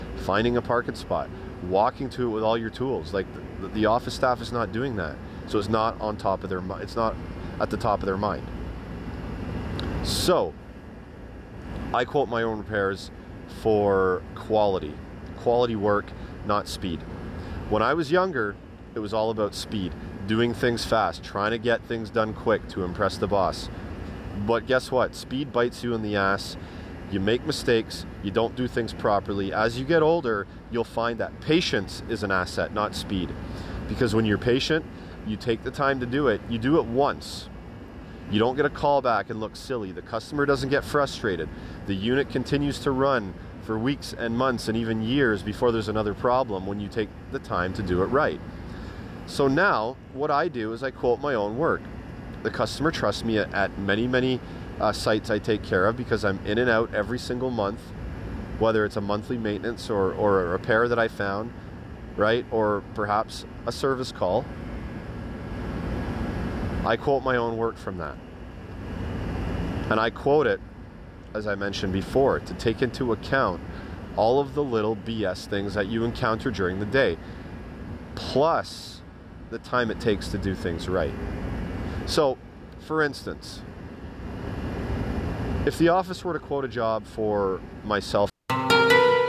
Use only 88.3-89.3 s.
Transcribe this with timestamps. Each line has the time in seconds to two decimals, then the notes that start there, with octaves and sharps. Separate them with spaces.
88.50 C3
88.70 A#4
88.90 B4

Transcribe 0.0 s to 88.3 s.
finding a parking spot, walking to it with all your tools. Like the, office staff is not doing that, so it's not on top of their. It's not at the top of their mind. So I quote my own repairs for quality, quality work, not speed. When I was younger, it was all about speed, doing things fast, trying to get things done quick to impress the boss. But guess what? Speed bites you in the ass you make mistakes, you don't do things properly. As you get older, you'll find that patience is an asset, not speed. Because when you're patient, you take the time to do it, you do it once. You don't get a call back and look silly. The customer doesn't get frustrated. The unit continues to run for weeks and months and even years before there's another problem when you take the time to do it right. So now, what I do is I quote my own work. The customer trusts me at, many, many uh, sites I take care of because I'm in and out every single month, whether it's a monthly maintenance or, or a repair that I found, right? Or perhaps a service call. I quote my own work from that. And I quote it, as I mentioned before, to take into account all of the little BS things that you encounter during the day, plus the time it takes to do things right. So, for instance, if the office were to quote a job for myself